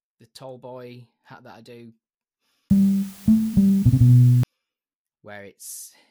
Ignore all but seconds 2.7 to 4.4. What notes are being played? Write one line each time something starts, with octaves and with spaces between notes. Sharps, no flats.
G3
A3
G3
B2
C3
B2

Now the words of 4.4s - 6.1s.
where it's